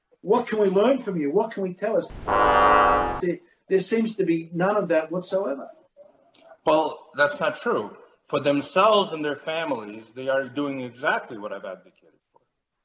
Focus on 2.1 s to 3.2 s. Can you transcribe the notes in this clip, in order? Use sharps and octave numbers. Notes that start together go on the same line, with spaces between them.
B1 F2 G#2 G3 G#3 B3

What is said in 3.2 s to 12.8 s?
There, there seems to be none of that whatsoever. Well, that's not true. For themselves and their families, they are doing exactly what I've advocated for.